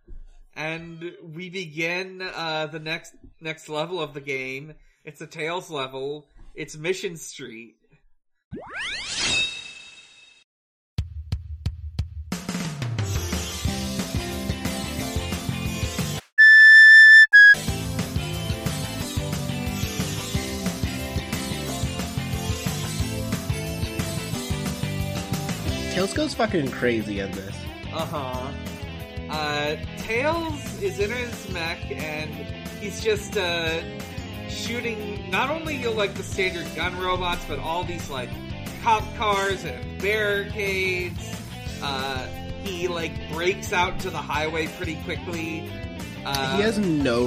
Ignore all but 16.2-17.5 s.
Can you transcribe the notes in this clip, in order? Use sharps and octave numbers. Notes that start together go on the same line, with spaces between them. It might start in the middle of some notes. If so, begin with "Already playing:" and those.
A6
G#6